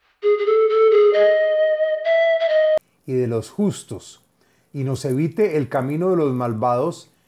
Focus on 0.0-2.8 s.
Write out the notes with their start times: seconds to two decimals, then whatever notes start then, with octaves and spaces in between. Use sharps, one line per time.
0.23 G#4
0.38 G#4
0.46 A4
0.69 A4
0.91 G#4
1.13 D#5
2.05 E5
2.40 E5
2.49 D#5